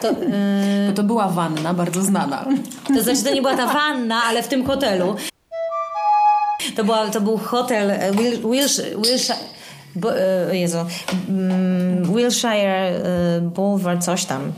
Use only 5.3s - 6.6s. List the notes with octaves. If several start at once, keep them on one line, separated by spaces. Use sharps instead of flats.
E5
D6
G#5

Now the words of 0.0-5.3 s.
To, yy... Bo to była wanna, bardzo znana. To znaczy, to nie była ta wanna, ale w tym hotelu.